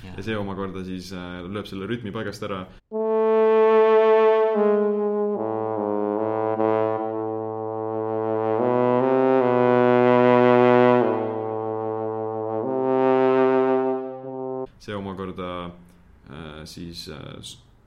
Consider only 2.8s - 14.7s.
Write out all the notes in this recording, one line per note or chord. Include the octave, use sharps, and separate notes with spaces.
A3
G#3
A2
G#2
A2
A2
A2
B2
C3
B2
A2
C3
C3